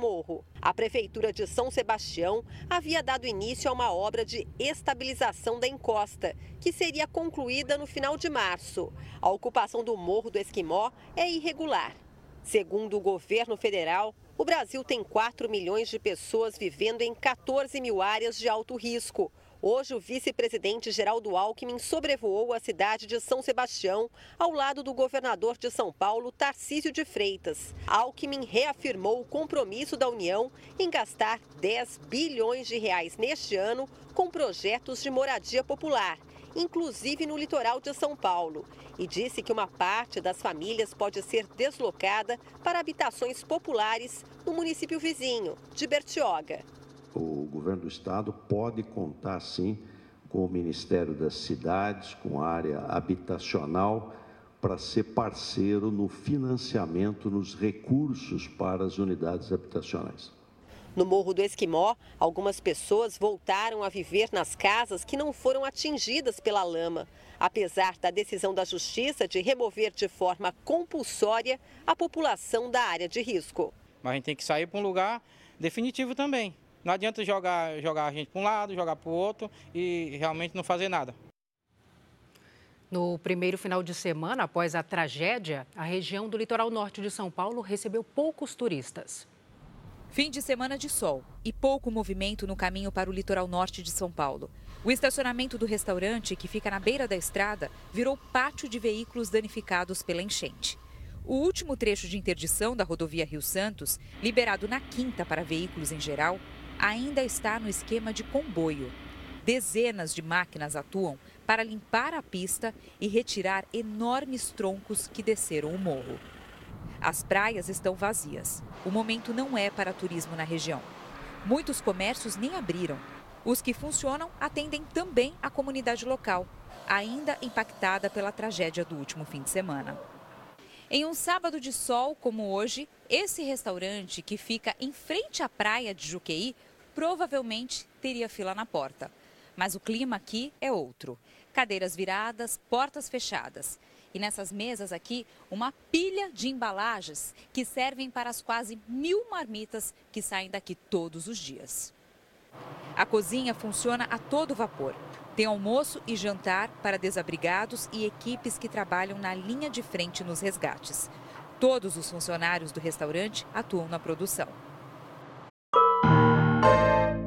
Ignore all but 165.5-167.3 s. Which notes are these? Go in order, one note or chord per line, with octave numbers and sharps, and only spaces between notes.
A#4 B5 D6
D#2 A#2 D#3
A1 A4 C5 D5 D#5 C6